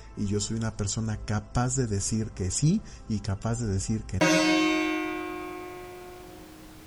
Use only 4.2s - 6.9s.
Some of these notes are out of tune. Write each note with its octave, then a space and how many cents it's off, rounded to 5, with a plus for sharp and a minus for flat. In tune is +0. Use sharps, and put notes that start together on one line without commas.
F#3 -45 D#4 +10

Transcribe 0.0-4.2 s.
y yo soy una persona capaz de decir que sí y capaz de decir que